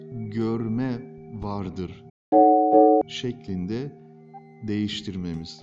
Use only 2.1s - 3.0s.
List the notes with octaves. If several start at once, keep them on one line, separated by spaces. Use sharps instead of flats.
D#4 A4 C#5 F#5
D#4 A4 C#5 F#5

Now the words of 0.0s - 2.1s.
görme vardır